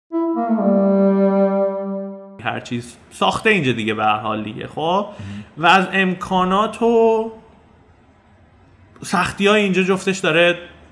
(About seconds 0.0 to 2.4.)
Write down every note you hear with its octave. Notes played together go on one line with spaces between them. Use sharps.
E4
A#3
A3
G3